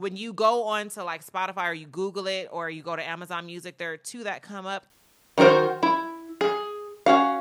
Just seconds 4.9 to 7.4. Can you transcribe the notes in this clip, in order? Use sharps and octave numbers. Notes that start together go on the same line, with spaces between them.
D#3 D#4 F#4 A#4 C5
E4
G#4
C#4 F#4 F5